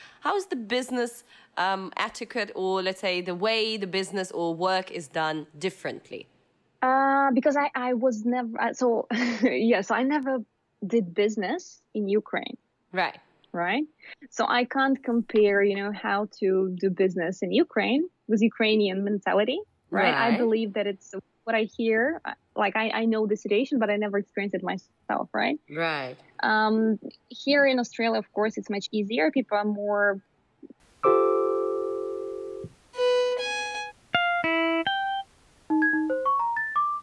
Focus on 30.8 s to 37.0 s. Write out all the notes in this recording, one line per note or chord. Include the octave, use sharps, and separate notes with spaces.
F4 G4 A4 C5 D6 E6
B4
G#5
F5
E4
G5
D#4
G#6
D#4
C5
C#6
A#5
A6
D6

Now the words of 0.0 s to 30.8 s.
How is the business um, etiquette, or let's say the way the business or work is done differently? Uh, because I, I was never uh, so yeah so I never did business in Ukraine Right. right so I can't compare you know how to do business in Ukraine with Ukrainian mentality right, I believe that it's what I hear uh, like I, I know the situation but I never experienced it myself right Right. um, here in Australia of course it's much easier people are more